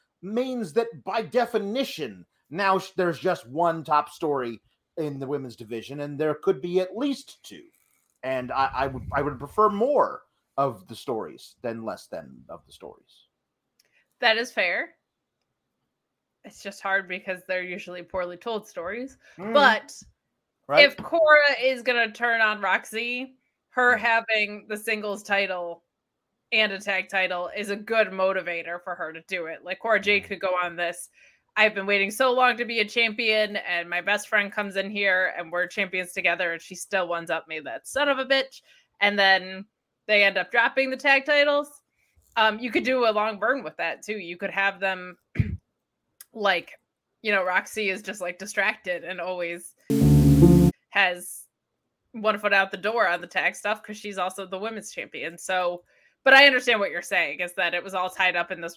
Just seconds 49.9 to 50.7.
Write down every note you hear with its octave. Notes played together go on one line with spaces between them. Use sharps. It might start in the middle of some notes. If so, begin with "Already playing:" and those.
Already playing: C#3 A3
D2
C#3
F3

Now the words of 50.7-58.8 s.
has one foot out the door on the tag stuff because she's also the women's champion. So, but I understand what you're saying is that it was all tied up in this